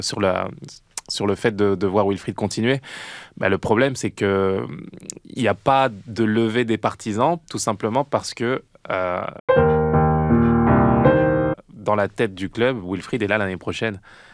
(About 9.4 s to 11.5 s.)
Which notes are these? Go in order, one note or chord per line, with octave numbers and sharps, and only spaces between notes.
C5
D#2 A#4
D#2
A#2
C2
D#3 C5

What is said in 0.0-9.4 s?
Sur sur le fait de, de voir Wilfried continuer, bah, le problème c'est que il n'y a pas de levée des partisans, tout simplement parce que euh,